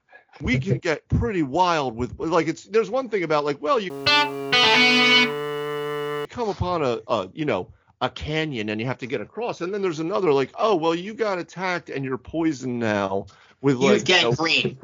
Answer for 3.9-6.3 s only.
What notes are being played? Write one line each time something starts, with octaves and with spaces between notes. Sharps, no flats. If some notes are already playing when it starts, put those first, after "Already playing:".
Already playing: C#3
D4
D3 B3
A3
B3